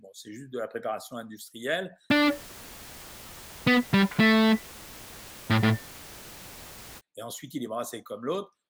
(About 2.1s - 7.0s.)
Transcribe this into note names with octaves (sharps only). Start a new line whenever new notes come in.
D4
B3
G3
A3
A2
A2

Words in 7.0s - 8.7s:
Et ensuite, il est brassé comme l'autre.